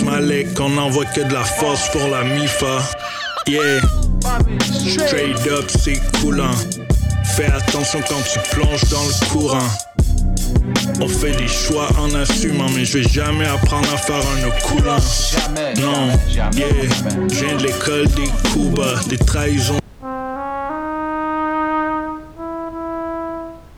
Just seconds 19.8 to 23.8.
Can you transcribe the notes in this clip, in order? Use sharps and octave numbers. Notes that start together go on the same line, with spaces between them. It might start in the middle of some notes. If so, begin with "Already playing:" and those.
C4
C#4
D#4
E4
E4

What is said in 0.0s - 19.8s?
Malek. On envoie que de la force pour la MIFA. Yeah, straight up, c'est coulant. Fais attention quand tu plonges dans le courant. On fait des choix en assumant, mais je vais jamais apprendre à faire un coulant. Non, yeah, je viens de l'école des coups des trahisons,